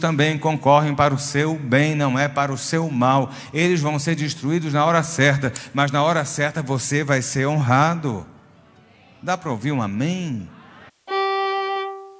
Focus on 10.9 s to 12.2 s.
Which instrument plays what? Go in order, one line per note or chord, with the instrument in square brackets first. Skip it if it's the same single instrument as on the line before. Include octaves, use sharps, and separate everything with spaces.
[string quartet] G4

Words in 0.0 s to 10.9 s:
também concorrem para o seu bem, não é para o seu mal. Eles vão ser destruídos na hora certa, mas na hora certa você vai ser honrado. Dá para ouvir um amém?